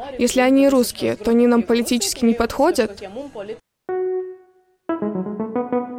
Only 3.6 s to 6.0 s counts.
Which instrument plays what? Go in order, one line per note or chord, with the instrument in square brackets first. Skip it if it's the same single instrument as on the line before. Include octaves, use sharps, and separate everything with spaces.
[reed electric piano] F#4
E4
G#3
F#3
G#3
A3
B3
B3